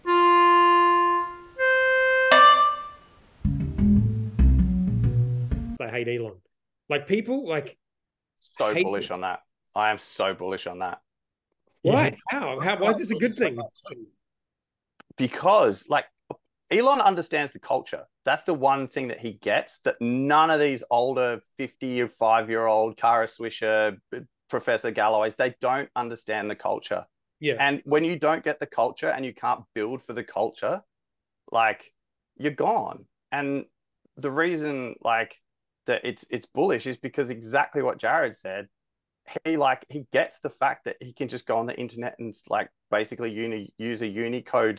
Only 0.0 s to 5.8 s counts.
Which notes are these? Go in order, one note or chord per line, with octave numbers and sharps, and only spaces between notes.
F4
C5
D5
C#3
D#2
E1
A2
C2
F#3
A#1
B2
A#3